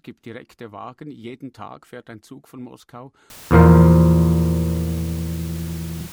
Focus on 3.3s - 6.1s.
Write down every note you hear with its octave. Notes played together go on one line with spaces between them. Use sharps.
E2 A#2 F3 A#4 C5